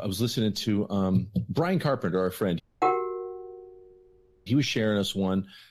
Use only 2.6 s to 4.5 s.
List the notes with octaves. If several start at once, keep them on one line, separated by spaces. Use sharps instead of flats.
F#4 G4 A#4 F#5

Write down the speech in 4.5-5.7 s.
He was sharing us one